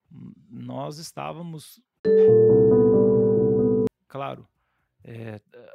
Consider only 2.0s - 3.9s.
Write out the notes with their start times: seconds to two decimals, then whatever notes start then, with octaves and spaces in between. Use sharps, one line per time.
2.05 G3 A4
2.28 A#2
2.49 C2
2.71 B3
2.93 G3
3.15 A#2
3.37 C2
3.59 B3